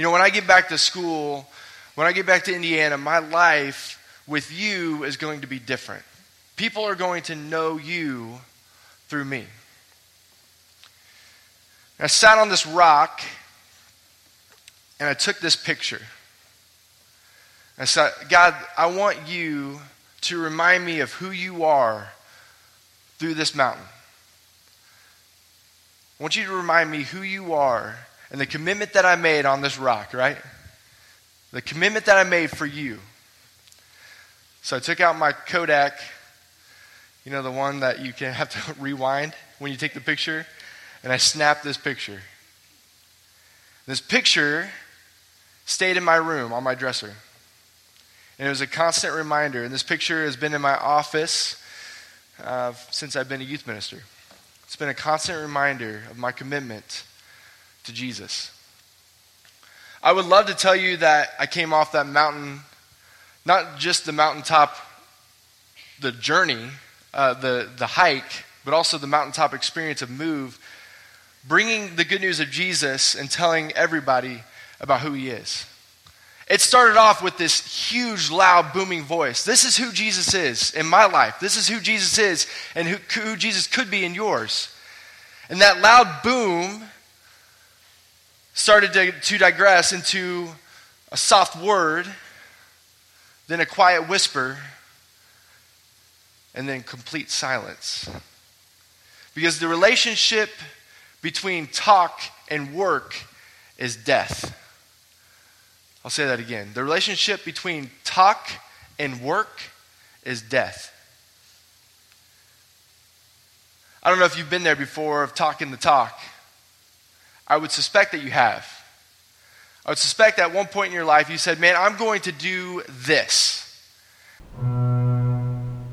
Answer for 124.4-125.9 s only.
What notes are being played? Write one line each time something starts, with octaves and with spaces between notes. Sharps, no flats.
B2